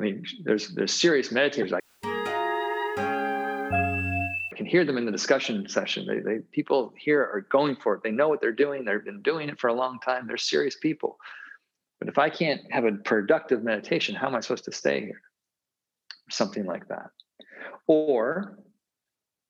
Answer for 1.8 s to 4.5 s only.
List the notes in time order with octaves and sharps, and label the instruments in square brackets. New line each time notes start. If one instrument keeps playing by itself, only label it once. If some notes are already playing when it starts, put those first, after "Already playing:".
[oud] A#3 [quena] G#4 [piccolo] A#5
[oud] F4 F#4 D#5
[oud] C#3 G#3 C#4 [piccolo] G5
[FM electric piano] F#2 F5 G#6 [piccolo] E7